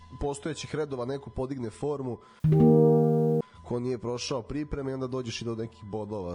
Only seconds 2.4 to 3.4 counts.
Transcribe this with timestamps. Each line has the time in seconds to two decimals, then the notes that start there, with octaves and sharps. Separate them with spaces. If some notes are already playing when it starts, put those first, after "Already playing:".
2.44 D#3
2.52 G4
2.60 A#3